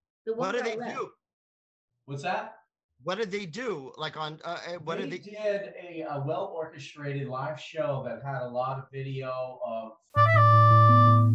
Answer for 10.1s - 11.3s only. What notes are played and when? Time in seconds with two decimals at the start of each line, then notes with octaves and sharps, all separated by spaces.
10.16 A2 D5
10.27 E5
10.34 A2 D5
10.53 A2
10.71 A2
10.89 B3
11.07 A2